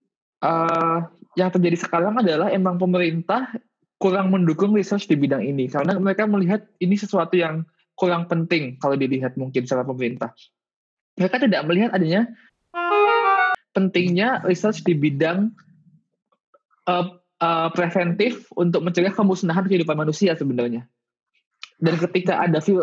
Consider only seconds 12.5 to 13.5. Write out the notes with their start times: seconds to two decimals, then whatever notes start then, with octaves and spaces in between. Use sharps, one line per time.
12.74 F4
12.91 G#4
13.06 A#4
13.23 G4
13.37 F#5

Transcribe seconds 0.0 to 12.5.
uh, yang terjadi sekarang adalah emang pemerintah kurang mendukung research di bidang ini karena mereka melihat ini sesuatu yang kurang penting kalau dilihat mungkin secara pemerintah. Mereka tidak melihat adanya